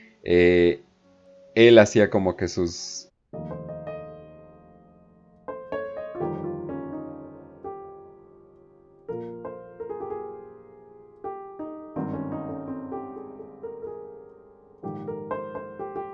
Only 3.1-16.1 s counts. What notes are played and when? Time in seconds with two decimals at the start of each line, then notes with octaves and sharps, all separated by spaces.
3.33 F1 D#2 D#3 D#5
3.51 C5
3.69 D#5
3.87 D#5
5.48 C5
5.72 C#5
5.97 D#5
6.15 F4
6.20 G1 F2 D#3 G4
6.44 F4
6.69 C#4
6.92 D#4
7.64 G4
9.08 A#1 A#2 A#4
9.45 C5
9.80 A#4
9.90 G#4
10.00 G4
10.10 G#4
11.24 G4
11.59 D#4
11.96 G#1 G2 D#3 C4
12.13 C#4
12.32 D#4
12.49 C#4
12.68 C4
12.92 G4
13.16 G#4
13.39 G#4
13.63 A#4
13.82 A#4
13.87 G#4
14.83 A#1 G#2 D#3 G4
15.08 A#4
15.31 C5
15.55 C5
15.79 G4
15.96 G4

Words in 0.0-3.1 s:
Eh, él hacía como que sus...